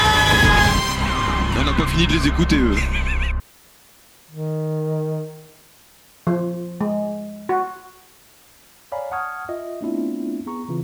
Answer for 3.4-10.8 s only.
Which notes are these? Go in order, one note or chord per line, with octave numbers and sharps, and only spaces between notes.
D#3
F3
G#3
F#4
C#5 D5 F5 G#5 A#5 B5
F#5 A5 C#6 D#6 F6 G#6
F4 D#5 E5
A3 B3 C4 D4 E4 F4
B3 G#4 A#5 C#6
C#3 E3 C4 F4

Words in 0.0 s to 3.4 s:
On n'a pas fini de les écouter eux.